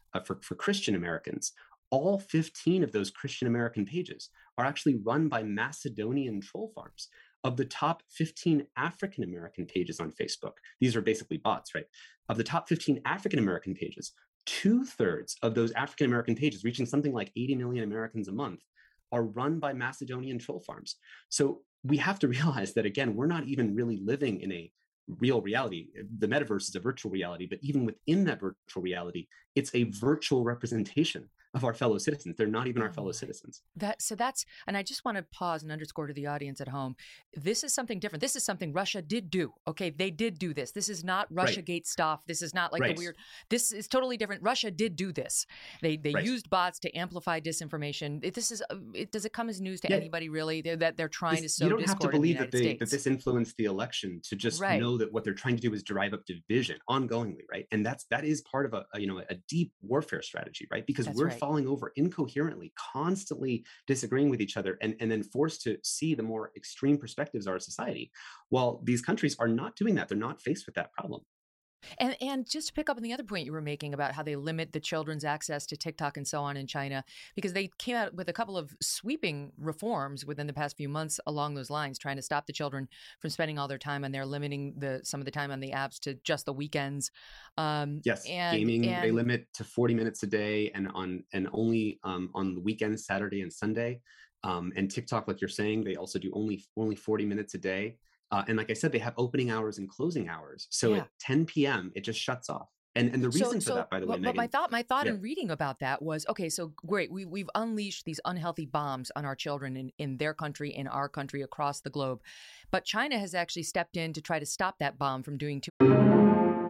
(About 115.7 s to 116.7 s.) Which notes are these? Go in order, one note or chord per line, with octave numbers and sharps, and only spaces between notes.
C3
G#3
G#2
F3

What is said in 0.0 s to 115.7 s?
uh, for, for Christian Americans, all 15 of those Christian American pages are actually run by Macedonian troll farms. Of the top 15 African American pages on Facebook, these are basically bots, right? Of the top 15 African American pages, two thirds of those African American pages, reaching something like 80 million Americans a month, are run by Macedonian troll farms. So we have to realize that, again, we're not even really living in a real reality. The metaverse is a virtual reality, but even within that virtual reality, it's a virtual representation of our fellow citizens. They're not even our fellow mm. citizens. That so that's and I just want to pause and underscore to the audience at home. This is something different. This is something Russia did do. Okay, they did do this. This is not Russia Gate stuff. This is not like right. the weird. This is totally different. Russia did do this. They they right. used bots to amplify disinformation. It, this is it, does it come as news to yeah. anybody really they're, that they're trying this, to sow You don't have to believe that they, that this influenced the election to just know that what they're trying to do is drive up division ongoingly, right? And that's that is part of a, a you know a deep warfare strategy, right? Because that's we're falling over incoherently, constantly disagreeing with each other, and, and then forced to see the more extreme perspectives of our society. While these countries are not doing that, they're not faced with that problem. And and just to pick up on the other point you were making about how they limit the children's access to TikTok and so on in China, because they came out with a couple of sweeping reforms within the past few months along those lines, trying to stop the children from spending all their time on there, limiting the some of the time on the apps to just the weekends. Um, yes, and, gaming and, they limit to forty minutes a day, and on and only um, on the weekends, Saturday and Sunday. Um, and TikTok, like you're saying, they also do only only forty minutes a day. Uh, and like I said, they have opening hours and closing hours. So yeah. at 10 p.m., it just shuts off. And and the reason so, for that, by the way, but, Megyn, my thought my thought yeah. in reading about that was okay. So great, we we've unleashed these unhealthy bombs on our children in in their country, in our country, across the globe. But China has actually stepped in to try to stop that bomb from doing too